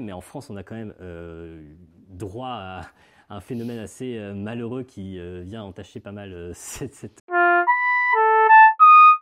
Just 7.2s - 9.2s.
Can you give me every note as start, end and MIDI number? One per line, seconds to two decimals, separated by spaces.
7.31 7.61 65
7.69 8.14 83
8.15 8.44 69
8.49 8.68 81
8.81 9.13 87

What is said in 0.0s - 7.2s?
mais en France, on a quand même euh, droit à, à un phénomène assez euh, malheureux qui euh, vient entacher pas mal euh, cet, cet